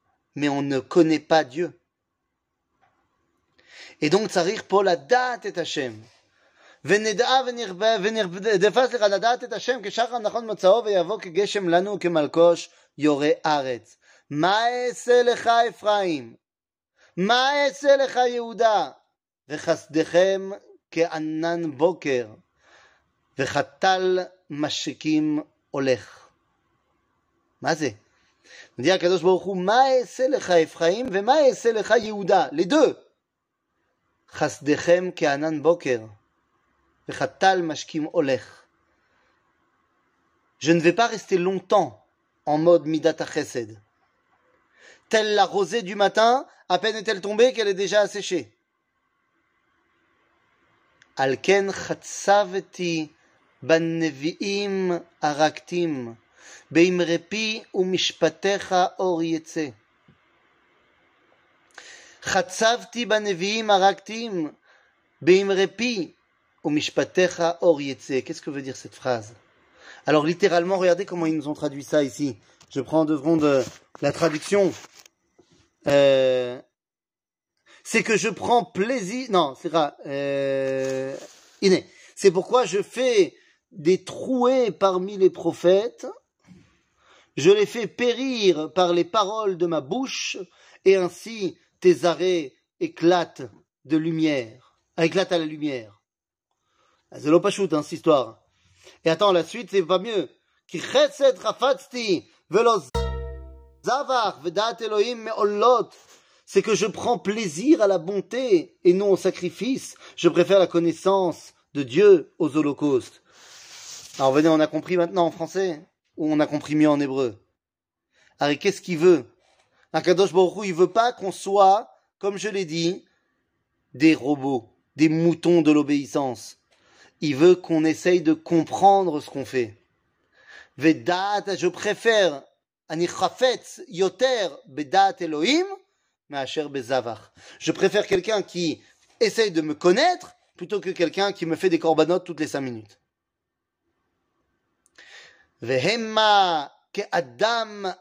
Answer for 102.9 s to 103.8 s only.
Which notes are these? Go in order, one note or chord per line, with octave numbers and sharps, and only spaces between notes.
C2 A#4 E5 A#5 A#6